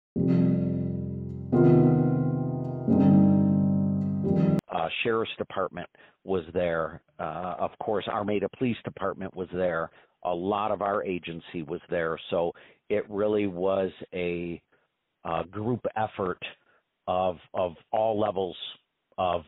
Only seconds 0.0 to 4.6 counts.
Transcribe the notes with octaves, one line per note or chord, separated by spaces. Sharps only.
F2 C3 G3
C3 D#3 B3 F4
G2 D3 G3 C4 D#4
F2 D#3 G3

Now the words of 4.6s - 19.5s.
Uh, Sheriff's Department was there. Uh, of course, Armada Police Department was there a lot of our agency was there. So it really was a, a group effort of of all levels of